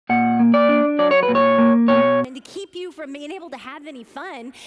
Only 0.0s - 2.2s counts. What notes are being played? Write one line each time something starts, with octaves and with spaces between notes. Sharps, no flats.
A#2 F#5
A#3
D5
D4
F#3 D5
C#5
B4
A#2
C#5
A#3
B2 C#5